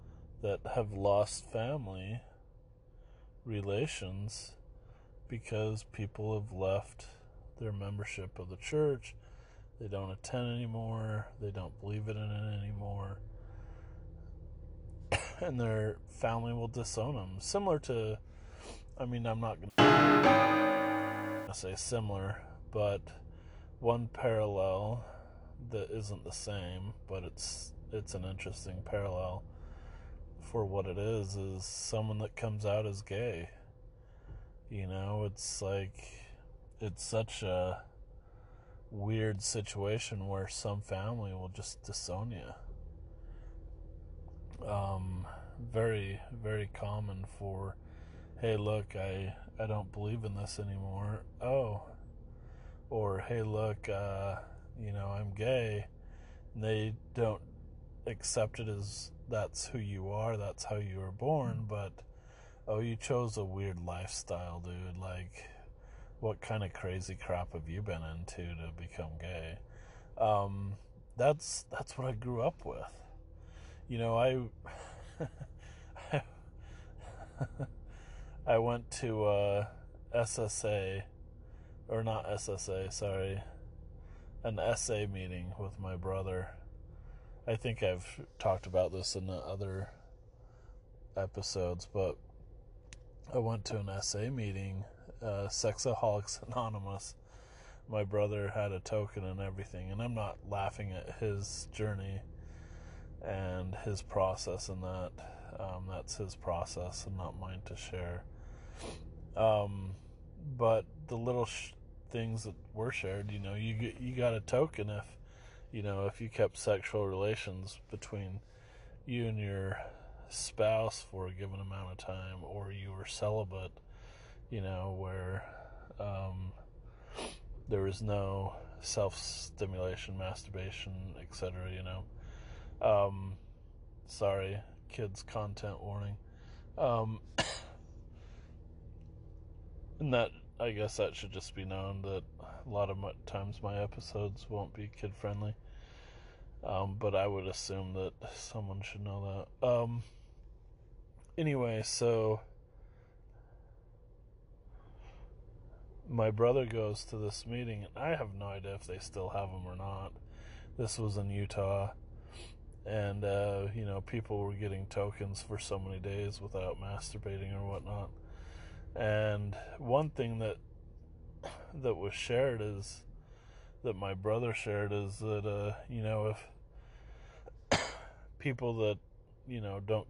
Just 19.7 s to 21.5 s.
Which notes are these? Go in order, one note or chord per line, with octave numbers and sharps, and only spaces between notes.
C2 A#2 D3 F4 G#4 F#7
G#1 C#4 G5 D#6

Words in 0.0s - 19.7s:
that have lost family relations because people have left their membership of the church. They don't attend anymore. They don't believe in it anymore. and their family will disown them. Similar to, I mean, I'm not going